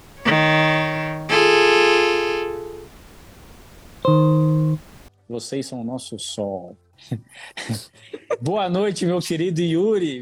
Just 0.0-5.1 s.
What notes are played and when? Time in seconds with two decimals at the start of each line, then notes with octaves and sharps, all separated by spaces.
0.21 D#3 C#5
1.29 F4 G#4 A4
4.05 D#3 C5